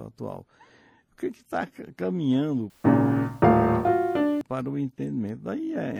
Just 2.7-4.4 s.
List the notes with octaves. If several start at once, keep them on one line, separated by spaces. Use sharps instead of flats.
G#1 A#2 C#3
D#1 A2 F5
F4 F#4
D4